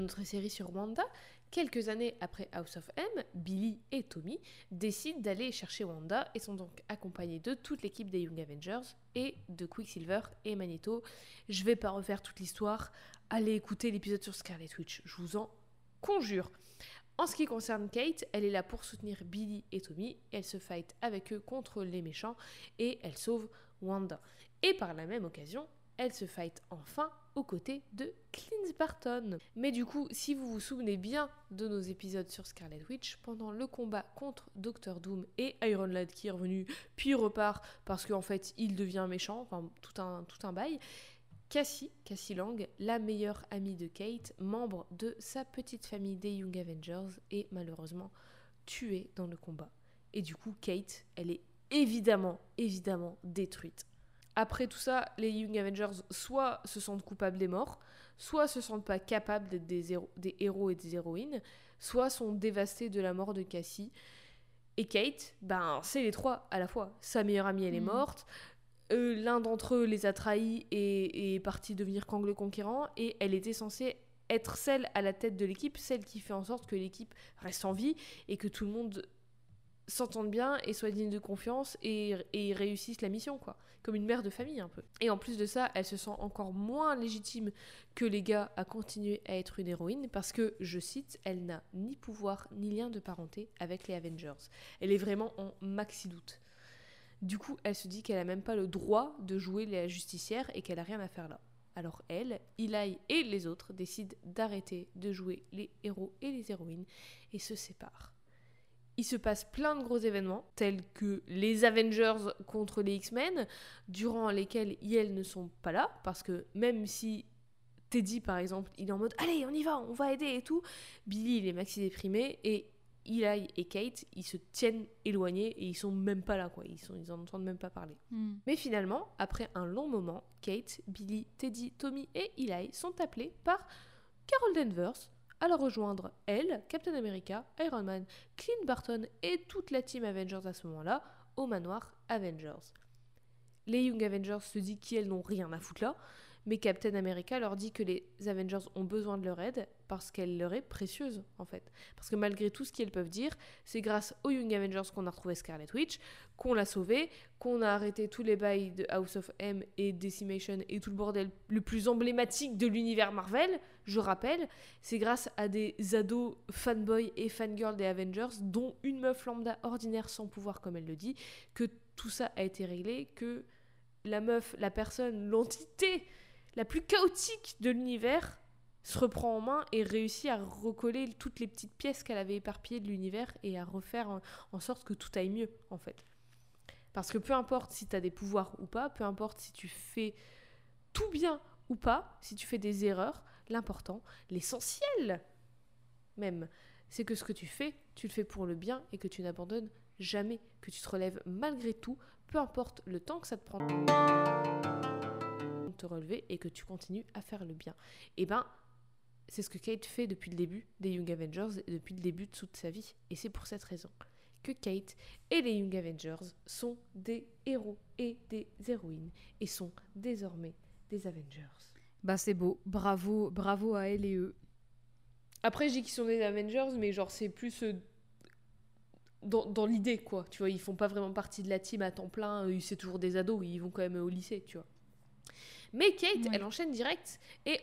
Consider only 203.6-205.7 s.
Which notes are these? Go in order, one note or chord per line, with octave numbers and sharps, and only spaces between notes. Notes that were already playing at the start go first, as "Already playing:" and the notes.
Already playing: D3 A#3
F3
D3 D4
F3
A#3
F3
A2
C4
A2
E4
D3